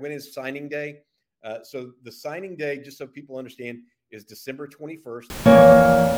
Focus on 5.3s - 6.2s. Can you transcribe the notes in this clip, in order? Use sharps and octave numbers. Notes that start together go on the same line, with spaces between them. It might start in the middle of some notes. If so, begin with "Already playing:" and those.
F2 E3 A#3 C#5 D5